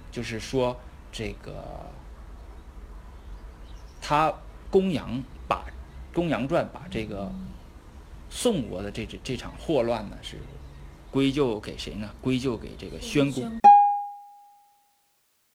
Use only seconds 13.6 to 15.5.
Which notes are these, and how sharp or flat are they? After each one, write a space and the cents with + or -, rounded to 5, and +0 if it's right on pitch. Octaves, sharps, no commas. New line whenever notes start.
G#5 -30